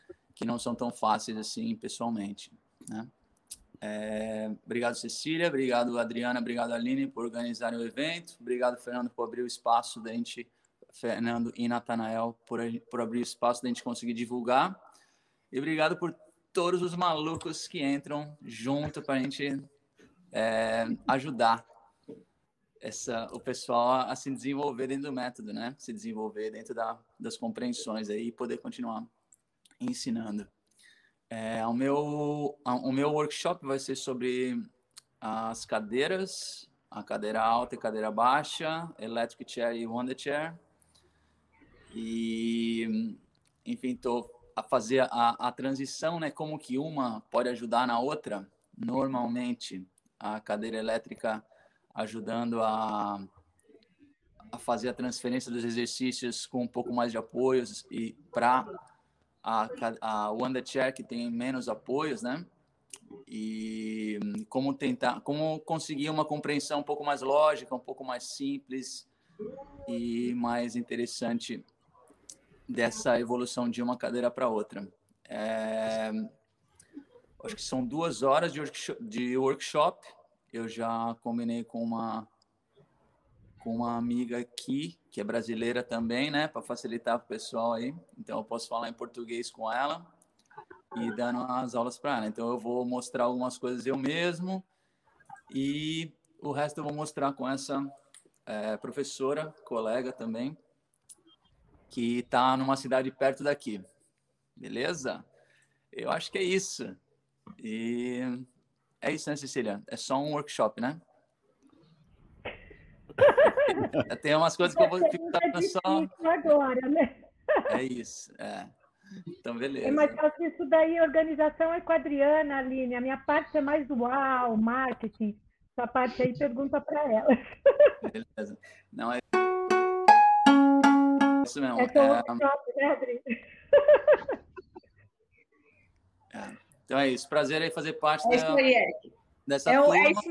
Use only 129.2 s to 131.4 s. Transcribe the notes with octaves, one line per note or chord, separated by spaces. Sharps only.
F#4
F#4
G#5
C#4
C#4
C#4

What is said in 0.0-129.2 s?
que não são tão fáceis assim pessoalmente, né? É, obrigado, Cecília. Obrigado, Adriana. Obrigado, Aline, por organizarem o evento. Obrigado, Fernando, por abrir o espaço da gente, Fernando e Natanael, por, por abrir o espaço da gente conseguir divulgar. E obrigado por todos os malucos que entram junto para a gente é, ajudar essa, o pessoal a, se desenvolver dentro do método, né? Se desenvolver dentro da, das compreensões aí e poder continuar ensinando. É, o, meu, o meu workshop vai ser sobre as cadeiras, a cadeira alta e cadeira baixa, Electric Chair e Wonder Chair. E, enfim, estou a fazer a, a transição, né? Como que uma pode ajudar na outra. Normalmente, a cadeira elétrica ajudando a, a fazer a transferência dos exercícios com um pouco mais de apoios e para a, Wanda Chair, que tem menos apoios, né? e como tentar, como conseguir uma compreensão um pouco mais lógica, um pouco mais simples e mais interessante dessa evolução de uma cadeira para outra. É, acho que são duas horas de de workshop. Eu já combinei com uma com uma amiga aqui que é brasileira também, né, para facilitar o pessoal aí. Então eu posso falar em português com ela e dando as aulas para ela. Então eu vou mostrar algumas coisas eu mesmo e o resto eu vou mostrar com essa é, professora, colega também, que está numa cidade perto daqui. Beleza? Eu acho que é isso. E é isso, né, Cecília? É só um workshop, né? Tem umas coisas que eu vou ficar é só. Agora, né? É isso, é. Então, beleza. É mais fácil isso daí, organização é com a Adriana, Aline. A minha parte é mais uau, marketing. Essa parte aí pergunta para ela. Beleza. Não, é